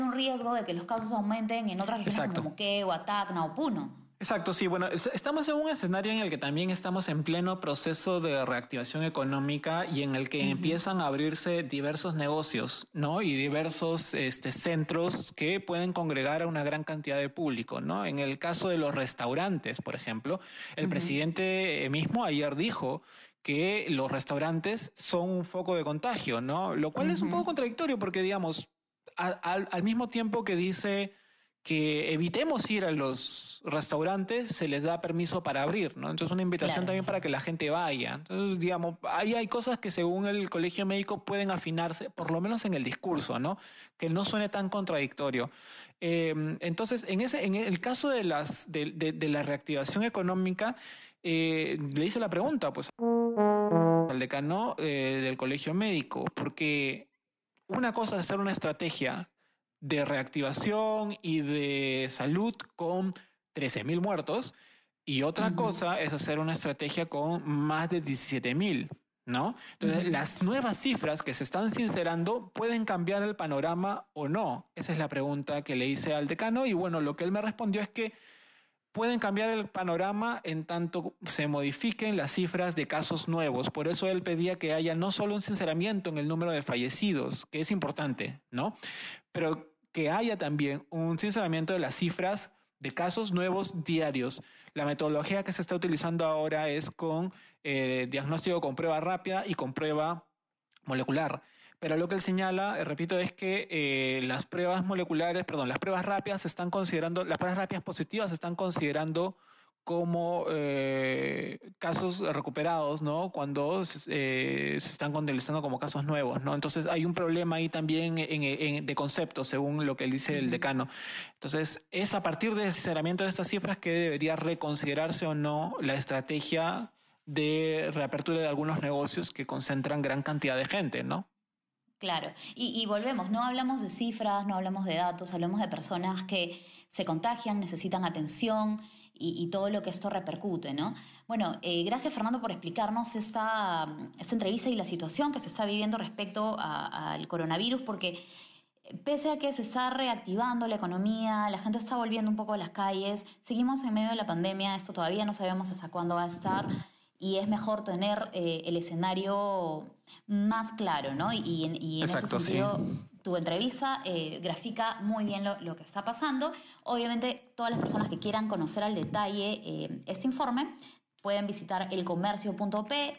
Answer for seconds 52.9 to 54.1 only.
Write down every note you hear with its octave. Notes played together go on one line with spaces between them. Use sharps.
A#3
G#3
E3